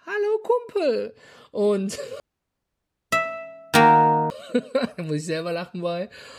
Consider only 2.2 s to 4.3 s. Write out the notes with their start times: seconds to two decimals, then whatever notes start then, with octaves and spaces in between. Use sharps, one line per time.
3.12 E5
3.74 D#3 A#3 F#4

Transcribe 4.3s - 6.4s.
da muss ich selber lachen bei.